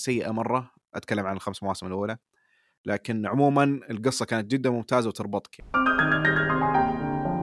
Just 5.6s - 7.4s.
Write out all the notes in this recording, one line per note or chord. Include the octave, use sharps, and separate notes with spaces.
C4 D6 F6
D#6 G6
D#3 F6 G#6
F6 G#6
G3 G6 A#6
F6 G#6
C3 C6 D#6
G#5 C6
D#2 G5 A#5
D3
F3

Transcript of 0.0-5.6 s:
سيئة مرة. أتكلم عن الخمس مواسم الأولى. لكن عموما القصة كانت جدا ممتازة وتربطك